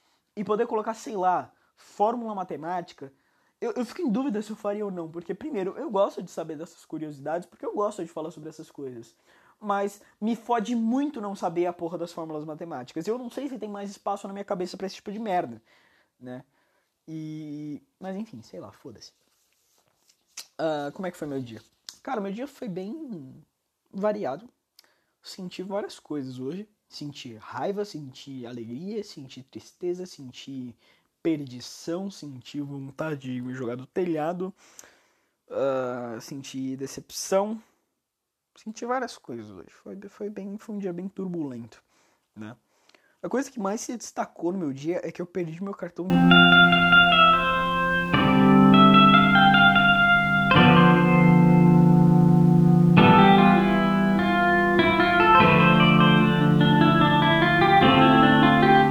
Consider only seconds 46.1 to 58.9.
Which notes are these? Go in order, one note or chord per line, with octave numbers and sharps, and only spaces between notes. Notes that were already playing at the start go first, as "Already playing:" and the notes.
Already playing: F3 C4
F5
F5
F5
F5
E5
C5
D3 G3 C4 D5
E5
E5
F5
G5
F5
F5
F5
C5
D3 F3 B3 D5
C5
C5
E3 G3 B3 A4
G4
F4
E4
F4
E4
F4
A4
C5
D3 F3 A3 B4
C5
D5
C5
D4
D4
E4
D4
E4
F4
G4
D3 A3 C4 F4
E4
D4
F4
G4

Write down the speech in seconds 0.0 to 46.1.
e poder colocar, sei lá, fórmula matemática, eu, eu fico em dúvida se eu faria ou não, porque, primeiro, eu gosto de saber dessas curiosidades, porque eu gosto de falar sobre essas coisas. Mas me fode muito não saber a porra das fórmulas matemáticas. Eu não sei se tem mais espaço na minha cabeça para esse tipo de merda, né? E. Mas enfim, sei lá, foda-se. Uh, como é que foi meu dia? Cara, meu dia foi bem variado. Senti várias coisas hoje. Senti raiva, senti alegria, senti tristeza, senti perdição, senti vontade de jogar do telhado, uh, senti decepção, senti várias coisas hoje. Foi, foi, bem, foi um dia bem turbulento, né? A coisa que mais se destacou no meu dia é que eu perdi meu cartão